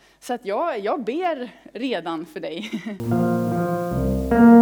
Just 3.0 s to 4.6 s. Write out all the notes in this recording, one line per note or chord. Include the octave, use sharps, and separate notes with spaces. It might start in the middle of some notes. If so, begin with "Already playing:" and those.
Already playing: A#2
F3 F5
F3
C2
A#3